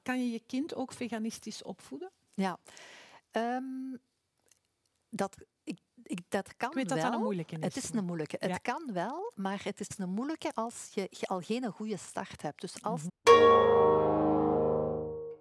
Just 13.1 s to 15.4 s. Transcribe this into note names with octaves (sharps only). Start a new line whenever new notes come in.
D#2 G#2 A#4 C#5